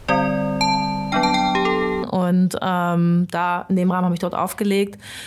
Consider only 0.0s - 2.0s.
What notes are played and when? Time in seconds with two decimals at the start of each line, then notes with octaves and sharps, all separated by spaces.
0.08 D3 G3 C4 D5
0.61 A5
1.12 F#3 B3 D4 G5
1.23 A5
1.34 G5
1.55 G4
1.65 A4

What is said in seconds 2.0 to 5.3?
und ähm, da in dem Rahmen habe ich dort aufgelegt,